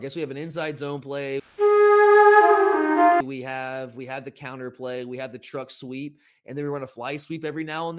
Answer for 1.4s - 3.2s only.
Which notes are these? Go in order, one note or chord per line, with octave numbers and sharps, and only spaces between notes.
G#4
F4
G#4
G4
D#4
F4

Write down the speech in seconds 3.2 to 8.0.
We have we have the counter play. We have the truck sweep, and then we run a fly sweep every now and